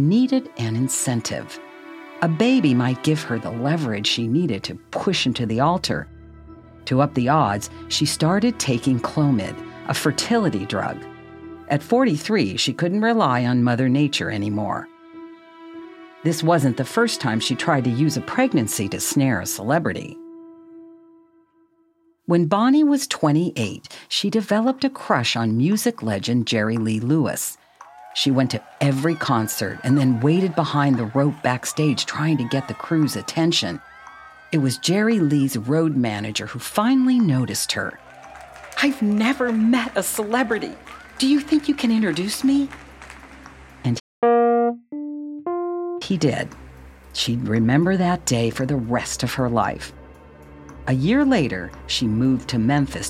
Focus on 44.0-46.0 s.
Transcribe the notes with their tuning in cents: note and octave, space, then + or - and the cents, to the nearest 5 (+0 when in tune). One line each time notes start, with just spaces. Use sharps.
A#3 +25
D4 +5
F4 +0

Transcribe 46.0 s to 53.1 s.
he did. She'd remember that day for the rest of her life. A year later, she moved to Memphis